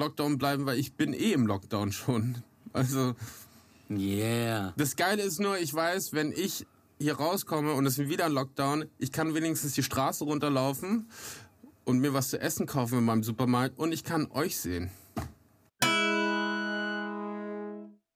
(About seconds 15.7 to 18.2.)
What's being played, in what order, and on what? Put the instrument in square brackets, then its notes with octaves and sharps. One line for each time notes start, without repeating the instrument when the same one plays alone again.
[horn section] G#3 [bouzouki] E4 [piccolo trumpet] F#6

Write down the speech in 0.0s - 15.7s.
Lockdown bleiben, weil ich bin eh im Lockdown schon. Also. Yeah. Das Geile ist nur, ich weiß, wenn ich hier rauskomme und es ist wieder ein Lockdown, ich kann wenigstens die Straße runterlaufen und mir was zu essen kaufen in meinem Supermarkt und ich kann euch sehen.